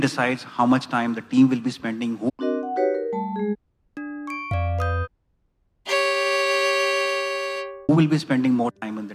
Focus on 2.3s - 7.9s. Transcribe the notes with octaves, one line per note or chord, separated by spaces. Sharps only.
C4 D4 F#4 A#4 D#5
F#5
D#4 F#4 G4 B4 C#5
A#4
G3 A3 A5
G#3 G#4
D4
C#6 D7
F2 D5 F5
B4 D#6 G6
G4 C#5